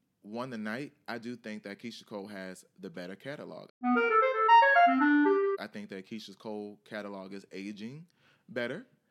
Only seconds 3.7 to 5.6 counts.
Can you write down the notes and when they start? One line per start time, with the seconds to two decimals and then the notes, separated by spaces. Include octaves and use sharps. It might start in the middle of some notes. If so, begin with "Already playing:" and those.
3.84 B3
3.96 A#4
4.10 A4
4.22 C5
4.34 A4
4.49 A#5
4.62 C#5
4.76 F5
4.87 C4
5.01 D4
5.26 G4
5.42 G4